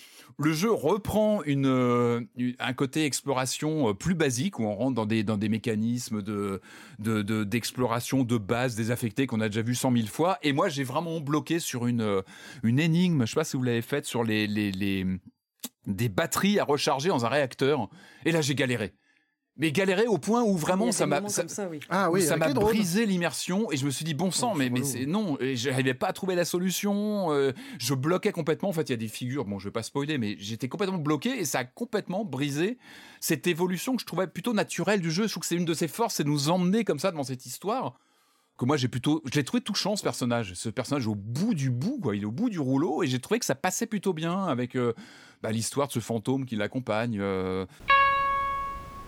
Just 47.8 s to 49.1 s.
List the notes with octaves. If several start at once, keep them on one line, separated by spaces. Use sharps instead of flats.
C#5